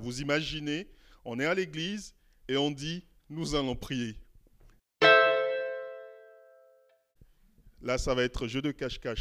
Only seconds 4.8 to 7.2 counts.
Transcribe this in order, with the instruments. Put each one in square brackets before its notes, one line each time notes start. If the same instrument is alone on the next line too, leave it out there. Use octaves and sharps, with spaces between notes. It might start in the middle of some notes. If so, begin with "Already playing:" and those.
[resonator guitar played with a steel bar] A4 C5 E5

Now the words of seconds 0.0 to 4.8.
Vous imaginez, on est à l'église, et on dit, nous allons prier.